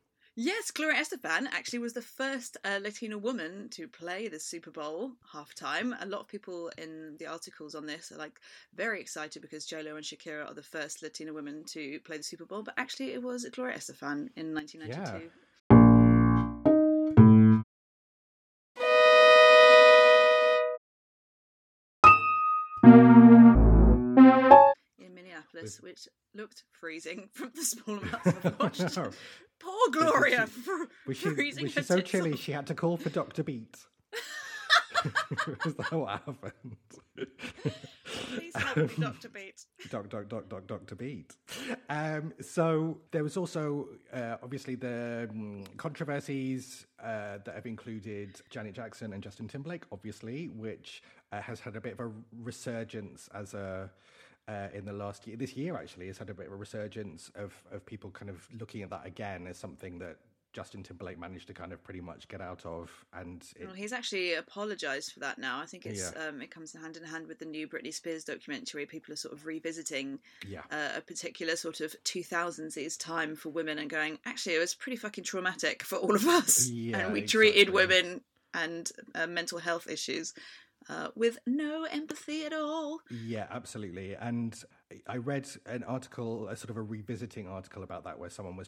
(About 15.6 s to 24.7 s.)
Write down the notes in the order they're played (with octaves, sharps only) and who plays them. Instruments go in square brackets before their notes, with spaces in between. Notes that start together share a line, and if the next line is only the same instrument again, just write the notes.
[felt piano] A#1
D#4
A2
[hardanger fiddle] B4 D#5
[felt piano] D#6 E7
[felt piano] B2 [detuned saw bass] A#3
[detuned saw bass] A1
C4
[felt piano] C#5 G#5 A5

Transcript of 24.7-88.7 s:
in Minneapolis, which looked freezing from the small amounts I've watched. Poor Gloria, fr- Was she, freezing was she so chilly off. she had to call for Dr. Beat? Is that what happened? Please help me, Dr. Beat. Doc, doc, doc, doc, Dr. Beat. Um, so there was also uh, obviously the um, controversies uh, that have included Janet Jackson and Justin Timberlake, obviously, which uh, has had a bit of a resurgence as a. Uh, in the last year, this year actually has had a bit of a resurgence of of people kind of looking at that again as something that Justin Timberlake managed to kind of pretty much get out of, and it, Well, he's actually apologised for that now. I think it's Yeah. um, it comes hand in hand with the new Britney Spears documentary. People are sort of revisiting Yeah. uh, a particular sort of 2000s time for women and going, actually, it was pretty fucking traumatic for all of us. Yeah, and we treated women and uh, mental health issues uh, with no empathy at all. Yeah, absolutely. And I read an article, a sort of a revisiting article about that, where someone was